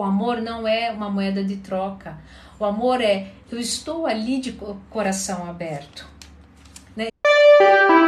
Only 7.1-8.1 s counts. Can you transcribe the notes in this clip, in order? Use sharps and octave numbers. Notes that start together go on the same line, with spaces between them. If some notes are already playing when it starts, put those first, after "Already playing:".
D5
G4
E4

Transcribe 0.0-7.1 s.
amor não é uma moeda de troca. O amor é eu estou ali de coração aberto. Né?